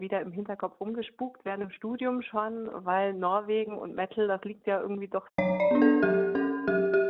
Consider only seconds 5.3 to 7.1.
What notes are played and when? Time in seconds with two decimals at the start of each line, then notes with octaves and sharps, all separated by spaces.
5.38 F#3 C#5
5.60 D5
5.71 B3 D4
5.82 A4
6.03 F#3 G4
6.35 C#4 A4
6.68 F#3 G4
6.94 G4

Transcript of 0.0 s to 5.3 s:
wieder im Hinterkopf rumgespukt, während dem Studium schon, weil Norwegen und Metal, das liegt ja irgendwie doch